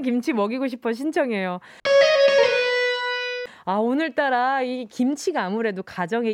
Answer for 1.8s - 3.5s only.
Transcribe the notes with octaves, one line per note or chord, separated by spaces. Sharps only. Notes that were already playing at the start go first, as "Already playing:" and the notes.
C#5
D#5
C#5
C#5
A#4
B4